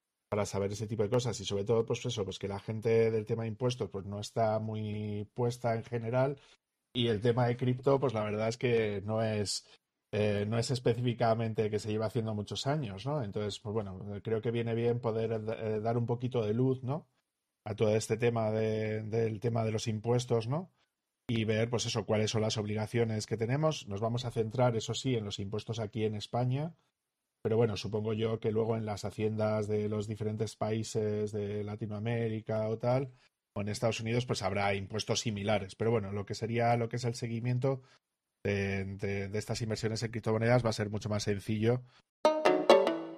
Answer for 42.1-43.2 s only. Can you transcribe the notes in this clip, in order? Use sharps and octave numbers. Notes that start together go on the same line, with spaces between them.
D#4
D3 D#3 F#3
G3 A4 C#5
E3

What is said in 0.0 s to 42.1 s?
para saber ese tipo de cosas y sobre todo pues eso, pues que la gente del tema de impuestos pues no está muy puesta en general y el tema de cripto pues la verdad es que no es eh, no es específicamente que se lleva haciendo muchos años, ¿no? Entonces, pues bueno, creo que viene bien poder eh, dar un poquito de luz, ¿no? A todo este tema de, del tema de los impuestos, ¿no? Y ver, pues eso, cuáles son las obligaciones que tenemos. Nos vamos a centrar, eso sí, en los impuestos aquí en España. Pero bueno, supongo yo que luego en las haciendas de los diferentes países de Latinoamérica o tal, o en Estados Unidos, pues habrá impuestos similares. Pero bueno, lo que sería lo que es el seguimiento, de, de, de, estas inversiones en criptomonedas va a ser mucho más sencillo